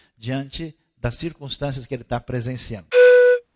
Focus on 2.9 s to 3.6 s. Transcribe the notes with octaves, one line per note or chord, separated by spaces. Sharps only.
B4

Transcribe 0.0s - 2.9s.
diante das circunstâncias que ele está presenciando.